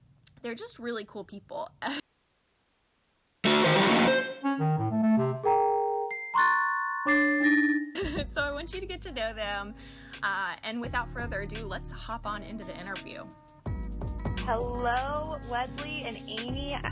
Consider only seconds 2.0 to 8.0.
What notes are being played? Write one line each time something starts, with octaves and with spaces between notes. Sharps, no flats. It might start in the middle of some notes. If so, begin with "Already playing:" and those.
A3 F#4
D#3 C5
F#3 G3 E4 G4
F3 A3 A#3 C#4 D#4 F#4
C5
C#4
D#3
A2
A3
A3
C3
G#4 A#4 G5 A#5
C7
A#5 C6 C#6 F#6 A6
D4 C#5 D6 A6 C7
D4 D#4 A6 A#6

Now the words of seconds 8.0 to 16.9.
so I want you to get to know them. Uh, and without further ado, let's hop on into the interview. Hello, Wesley and Aimee.